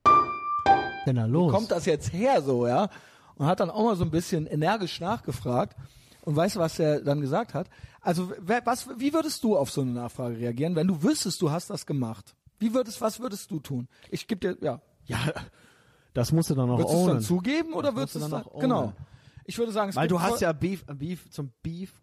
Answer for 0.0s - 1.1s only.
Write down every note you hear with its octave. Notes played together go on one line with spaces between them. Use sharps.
D6
G5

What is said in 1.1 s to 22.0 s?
denn da los? Wo kommt das jetzt her so, ja? Und hat dann auch mal so ein bisschen energisch nachgefragt. Und weißt du, was er dann gesagt hat? Also, wer, was, wie würdest du auf so eine Nachfrage reagieren, wenn du wüsstest, du hast das gemacht? Wie würdest, was würdest du tun? Ich gebe dir, ja. ja, das musst du dann noch Würdest du es ownen. dann zugeben oder Das würdest du du dann auch Genau. ownen. Ich würde sagen, es Weil du hast ja Beef, Beef, zum Beef